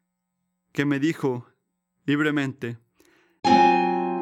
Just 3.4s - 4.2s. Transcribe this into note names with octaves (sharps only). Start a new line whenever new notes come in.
F#3 C4 F4 G#5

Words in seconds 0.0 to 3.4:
que me dijo libremente,